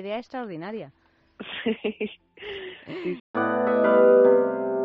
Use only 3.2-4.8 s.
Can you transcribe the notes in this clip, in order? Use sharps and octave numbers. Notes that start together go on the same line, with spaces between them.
A2 B3 D5 F#5
D#5 E5 F#5
G3 B4 F5
C3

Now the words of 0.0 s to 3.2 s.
idea extraordinaria. Sí,